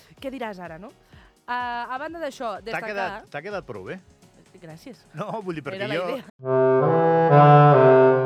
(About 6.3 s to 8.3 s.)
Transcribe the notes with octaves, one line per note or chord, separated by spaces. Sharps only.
C3
D3
E3
D3
C3